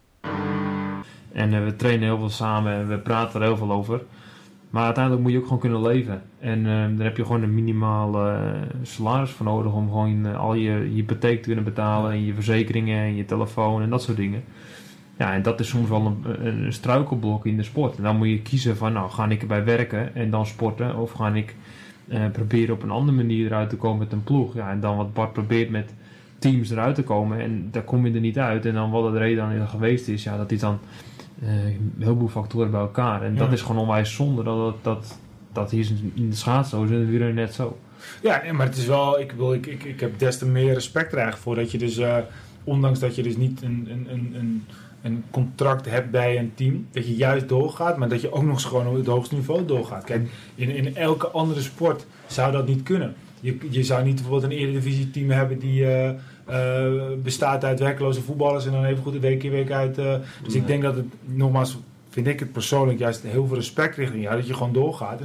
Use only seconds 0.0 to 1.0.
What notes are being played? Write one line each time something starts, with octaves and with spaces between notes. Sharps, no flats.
G2 D3 D#3 G3